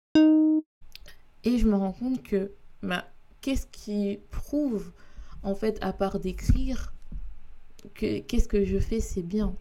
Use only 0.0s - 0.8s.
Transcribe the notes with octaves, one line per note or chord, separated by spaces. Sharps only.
D#4